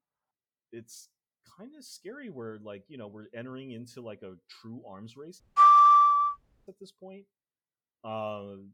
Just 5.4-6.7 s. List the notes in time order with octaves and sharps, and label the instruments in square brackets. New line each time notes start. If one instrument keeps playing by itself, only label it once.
[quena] D6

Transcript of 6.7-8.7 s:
at this point uh